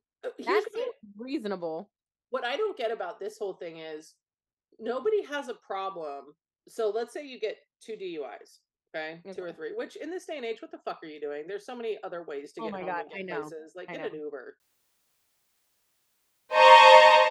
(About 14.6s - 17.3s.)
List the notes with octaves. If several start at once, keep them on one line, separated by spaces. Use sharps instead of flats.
C5 D#5 A5 A#5 C#6